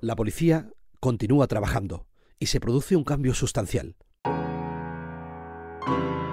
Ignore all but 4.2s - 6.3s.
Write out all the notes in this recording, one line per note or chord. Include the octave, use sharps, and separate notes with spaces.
E2 C#3 E3 G#3 C#4 G#5 A#5
C6
F2 C#3 E3 G3 B5 C#6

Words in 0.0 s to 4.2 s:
La policía continúa trabajando y se produce un cambio sustancial.